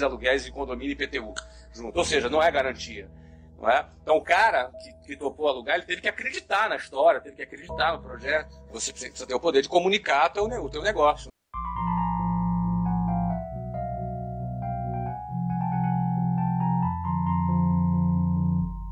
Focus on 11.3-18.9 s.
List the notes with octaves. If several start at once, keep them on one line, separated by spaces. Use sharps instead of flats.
A#1 C6 D6
B5 C#6
A2 F3 A#5 C6
A5 B5
A#1 G#5 A#5
A2 F3
A#1
A2 F3
A#1 F#5 G#5
A2 F3 F5 G5
C2 E5 F#5
B2 F#3
C2 D#5 F5
B2 F#3
C2
B2 F#3
C2 F5 G5
B2 F#3
G5
C#2 F#5 G#5
C3 F3
C#2 F#5 G#5
G5 A5
C3 F3 F#5 G#5
F#5 G#5
C#2
C3 F3
C#2 G5 A5
C3 F3 G#5 A#5
F2 A5 B5
D3 F3 A#5 C6
F2 A#5 C6
D3 F3
F2
D3 F3
F2
D3 F3
G1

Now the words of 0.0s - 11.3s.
aluguéis de condomínio e IPTU junto. Ou seja, não é garantia. Não é? Então o cara que, que topou alugar, ele teve que acreditar na história, teve que acreditar no projeto. Você precisa ter o poder de comunicar teu, o teu negócio.